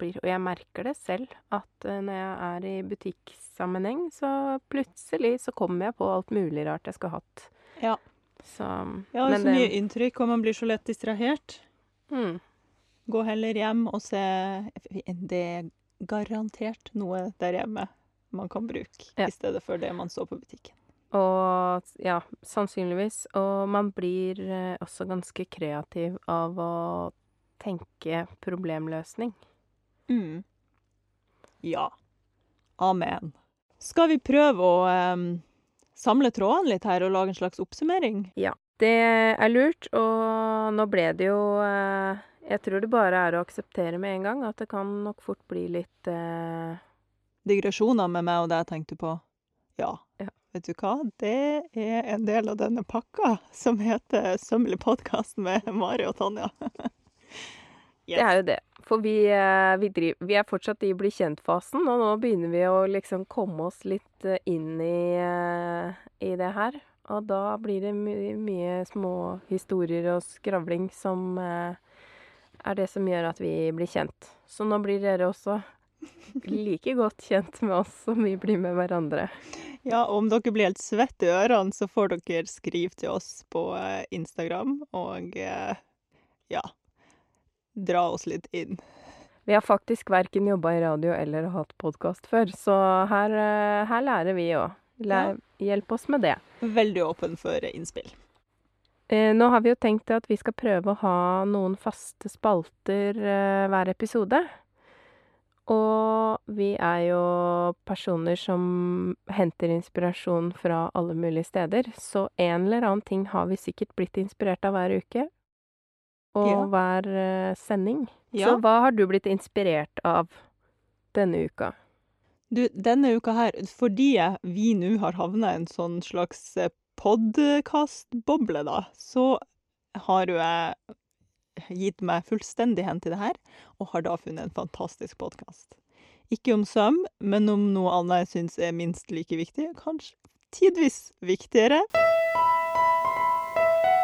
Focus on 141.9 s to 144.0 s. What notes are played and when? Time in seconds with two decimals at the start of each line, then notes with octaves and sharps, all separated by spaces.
141.94 E5
142.35 B5
142.75 B5
143.05 C6
143.17 B5
143.56 E5
143.84 F#5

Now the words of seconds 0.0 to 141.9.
blir Og jeg merker det selv, at eh, når jeg er i butikksammenheng, så plutselig så kommer jeg på alt mulig rart jeg skulle hatt. Ja. Så Ja, men så det- mye inntrykk, og man blir så lett distrahert. Mm. Gå heller hjem og se Det er garantert noe der hjemme man kan bruke, Ja. i stedet for det man så på butikken. Og ja, sannsynligvis. Og man blir eh, også ganske kreativ av å tenke problemløsning. Mm. Ja. Amen. Skal vi prøve å em, samle trådene litt her og lage en slags oppsummering? Ja. Det er lurt, og nå ble det jo eh, Jeg tror det bare er å akseptere med en gang at det kan nok fort bli litt eh, Digresjoner med meg og det jeg tenkte på? Ja. Ja. Vet du hva? Det er en del av denne pakka som heter Sømmelig podkast med Mari og Tanja. Det er jo det. For vi, eh, vi, driver, vi er fortsatt i bli kjent-fasen, og nå begynner vi å liksom komme oss litt eh, inn i, eh, i det her. Og da blir det my mye små historier og skravling som eh, er det som gjør at vi blir kjent. Så nå blir dere også like godt kjent med oss som vi blir med hverandre. Ja, om dere blir helt svette i ørene, så får dere skrive til oss på eh, Instagram og eh, ja dra oss litt inn. Vi har faktisk verken jobba i radio eller hatt podkast før, så her, eh, her lærer vi òg. Hjelp oss med det. Veldig åpen for innspill. Eh, nå har vi jo tenkt at vi skal prøve å ha noen faste spalter eh, hver episode. Og vi er jo personer som henter inspirasjon fra alle mulige steder, så en eller annen ting har vi sikkert blitt inspirert av hver uke. Og Ja. hver eh, sending. Ja. Så hva har du blitt inspirert av denne uka? Du, denne uka her, fordi vi nå har havna i en sånn slags podkastboble, da, så har jo jeg gitt meg fullstendig hen til det her, og har da funnet en fantastisk podkast. Ikke om søm, men om noe annet jeg syns er minst like viktig, kanskje tidvis viktigere